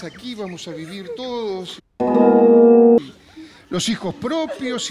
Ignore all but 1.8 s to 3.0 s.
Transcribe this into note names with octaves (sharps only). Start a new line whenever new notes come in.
B2
G#3
A#3